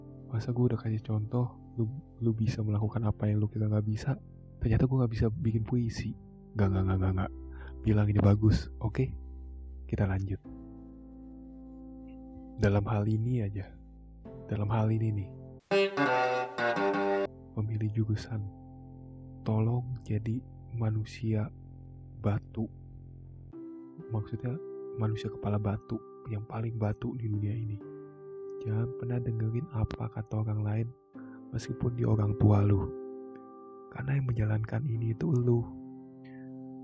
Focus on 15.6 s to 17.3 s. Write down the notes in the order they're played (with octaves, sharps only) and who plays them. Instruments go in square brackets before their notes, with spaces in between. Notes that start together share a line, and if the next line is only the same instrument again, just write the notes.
[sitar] G3
C#3
B2
A#2
G2
G2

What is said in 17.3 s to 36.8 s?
memilih jurusan, tolong jadi manusia batu. Maksudnya manusia kepala batu yang paling batu di dunia ini. Jangan pernah dengerin apa kata orang lain meskipun di orang tua lu. Karena yang menjalankan ini itu lu.